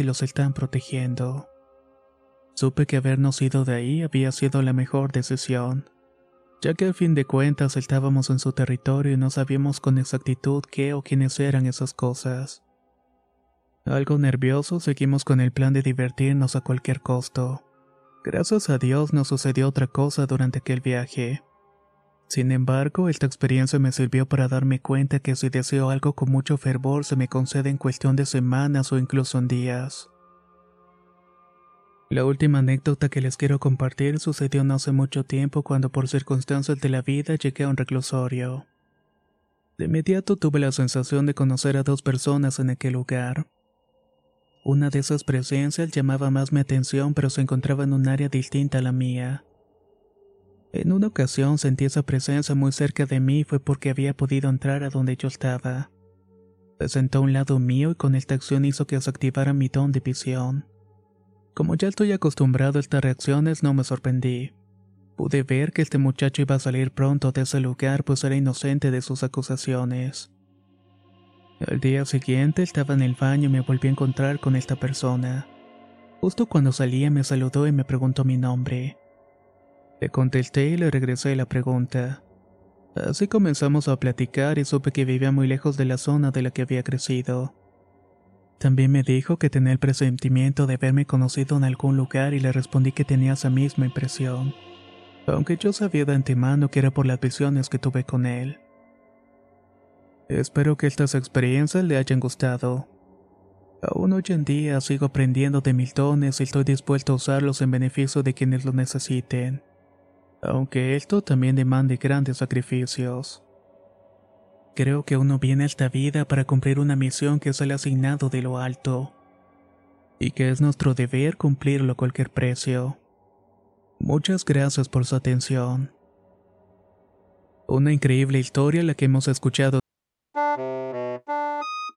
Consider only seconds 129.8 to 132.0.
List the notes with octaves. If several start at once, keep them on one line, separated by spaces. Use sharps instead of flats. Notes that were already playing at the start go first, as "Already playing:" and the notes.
D4
C3
B2
D4
D#6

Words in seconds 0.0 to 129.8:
los están protegiendo. Supe que habernos ido de ahí había sido la mejor decisión, ya que al fin de cuentas estábamos en su territorio y no sabíamos con exactitud qué o quiénes eran esas cosas. Algo nervioso, seguimos con el plan de divertirnos a cualquier costo. Gracias a Dios no sucedió otra cosa durante aquel viaje. Sin embargo, esta experiencia me sirvió para darme cuenta que si deseo algo con mucho fervor se me concede en cuestión de semanas o incluso en días. La última anécdota que les quiero compartir sucedió no hace mucho tiempo cuando por circunstancias de la vida llegué a un reclusorio. De inmediato tuve la sensación de conocer a dos personas en aquel lugar. Una de esas presencias llamaba más mi atención pero se encontraba en un área distinta a la mía. En una ocasión sentí esa presencia muy cerca de mí y fue porque había podido entrar a donde yo estaba. Se sentó a un lado mío y con esta acción hizo que se activara mi don de visión. Como ya estoy acostumbrado a estas reacciones, no me sorprendí. Pude ver que este muchacho iba a salir pronto de ese lugar, pues era inocente de sus acusaciones. Al día siguiente estaba en el baño y me volví a encontrar con esta persona. Justo cuando salía me saludó y me preguntó mi nombre. Le contesté y le regresé la pregunta. Así comenzamos a platicar y supe que vivía muy lejos de la zona de la que había crecido. También me dijo que tenía el presentimiento de haberme conocido en algún lugar y le respondí que tenía esa misma impresión, aunque yo sabía de antemano que era por las visiones que tuve con él. Espero que estas experiencias le hayan gustado. Aún hoy en día sigo aprendiendo de mil dones y estoy dispuesto a usarlos en beneficio de quienes lo necesiten, aunque esto también demande grandes sacrificios. Creo que uno viene a esta vida para cumplir una misión que es el asignado de lo alto, y que es nuestro deber cumplirlo a cualquier precio. Muchas gracias por su atención. Una increíble historia la que hemos escuchado